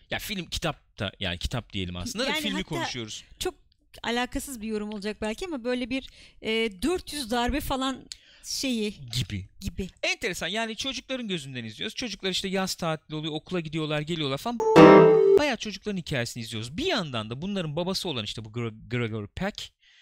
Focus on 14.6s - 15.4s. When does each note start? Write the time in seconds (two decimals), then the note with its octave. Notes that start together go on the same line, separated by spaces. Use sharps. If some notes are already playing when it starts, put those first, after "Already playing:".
Already playing: A4
14.76 E3 G3 C4 D#4 G4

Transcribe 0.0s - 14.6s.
Ya film kitap da yani kitap diyelim aslında da Yani filmi hatta- konuşuyoruz Çok alakasız bir yorum olacak belki ama böyle bir e, 400 darbe falan şeyi gibi. gibi. Enteresan yani çocukların gözünden izliyoruz. Çocuklar işte yaz tatili oluyor, okula gidiyorlar, geliyorlar falan.